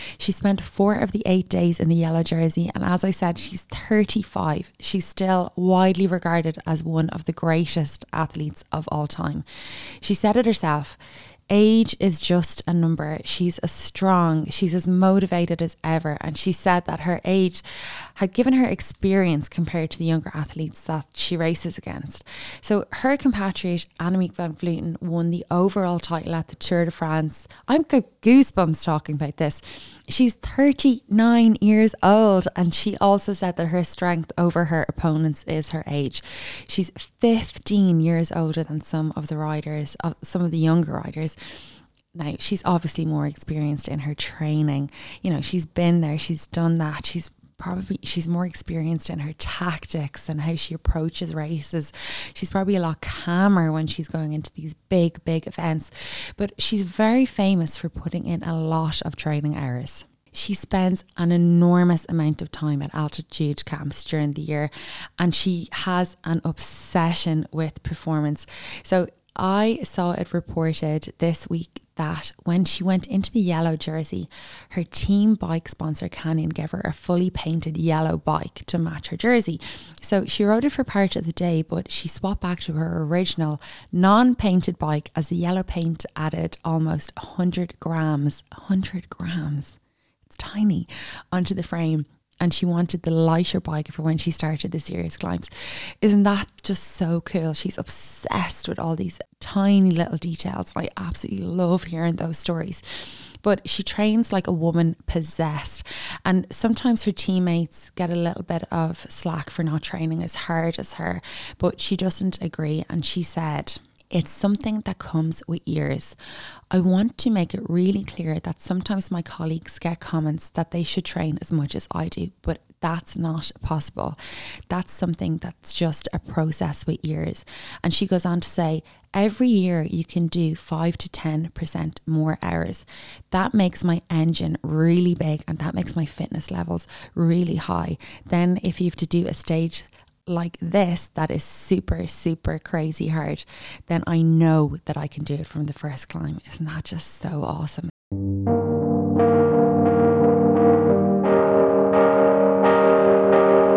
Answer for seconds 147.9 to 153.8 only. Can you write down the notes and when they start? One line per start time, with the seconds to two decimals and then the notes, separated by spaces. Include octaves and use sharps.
148.12 G2
148.47 D#3 A#3
148.81 G2
149.16 D#3 A#3
149.51 G2
149.85 D#3 A#3
150.21 G2
150.55 D#3 A#3
150.89 G3
151.23 C#4 G4 A#4 D#5
151.59 G3
151.93 C#4 G4 A#4 D#5
152.28 G3
152.63 C#4 G4 A#4 D#5
152.97 G3
153.32 C#4 G4 A#4 D#5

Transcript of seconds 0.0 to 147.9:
She spent four of the eight days in the yellow jersey. And as I said, she's 35. She's still widely regarded as one of the greatest athletes of all time. She said it herself. Age is just a number. She's as strong, she's as motivated as ever. And she said that her age had given her experience compared to the younger athletes that she races against. So her compatriot, Annemiek van Vleuten, won the overall title at the Tour de France. I'm got goosebumps talking about this. She's 39 years old, and she also said that her strength over her opponents is her age. She's 15 years older than some of the riders, uh, some of the younger riders. Now, she's obviously more experienced in her training. You know, she's been there, she's done that. She's probably she's more experienced in her tactics and how she approaches races. She's probably a lot calmer when she's going into these big, big events. But she's very famous for putting in a lot of training hours. She spends an enormous amount of time at altitude camps during the year and she has an obsession with performance. So I saw it reported this week that when she went into the yellow jersey, her team bike sponsor Canyon gave her a fully painted yellow bike to match her jersey. So she rode it for part of the day, but she swapped back to her original non painted bike as the yellow paint added almost 100 grams, 100 grams, it's tiny, onto the frame and she wanted the lighter bike for when she started the serious climbs. Isn't that just so cool? She's obsessed with all these tiny little details. I absolutely love hearing those stories. But she trains like a woman possessed. And sometimes her teammates get a little bit of slack for not training as hard as her, but she doesn't agree. And she said, it's something that comes with years. I want to make it really clear that sometimes my colleagues get comments that they should train as much as I do, but that's not possible. That's something that's just a process with years. And she goes on to say, every year you can do 5 to 10% more hours. That makes my engine really big and that makes my fitness levels really high. Then if you have to do a stage like this that is super, super crazy hard, then I know that I can do it from the first climb. Isn't that just so awesome?